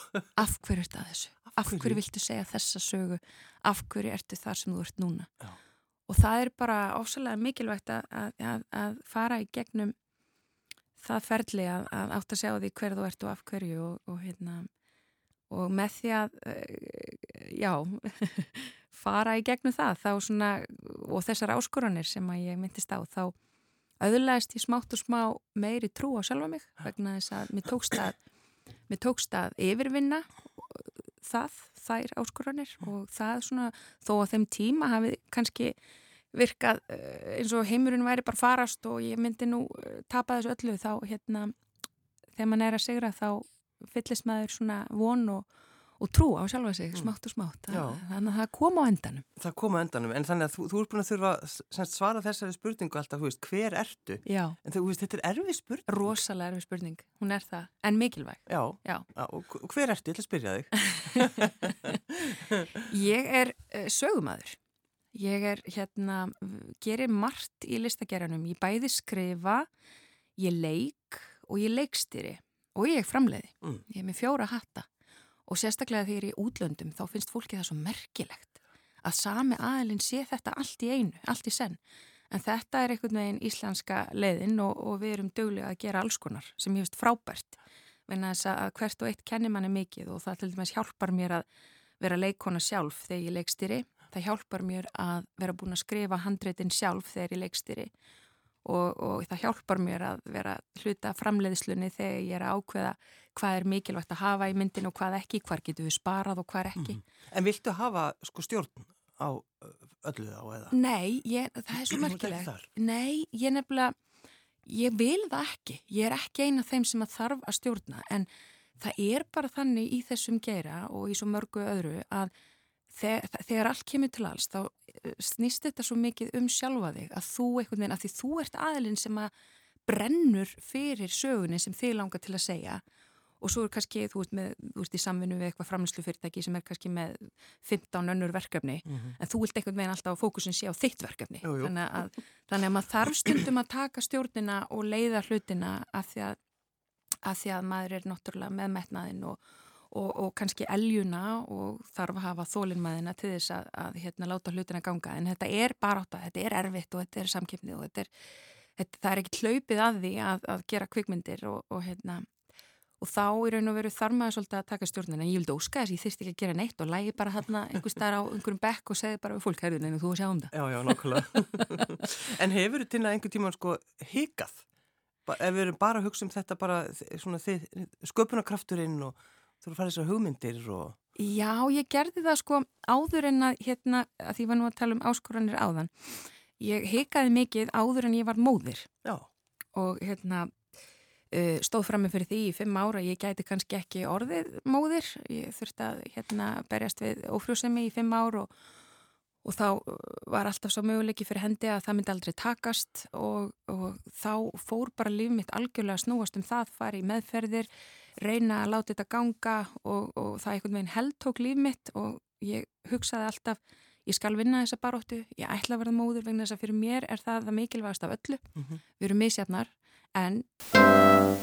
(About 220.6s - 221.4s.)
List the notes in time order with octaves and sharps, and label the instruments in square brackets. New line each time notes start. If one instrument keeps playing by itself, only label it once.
[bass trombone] G2 [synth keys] G#3 C4 [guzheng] C5 [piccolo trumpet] E5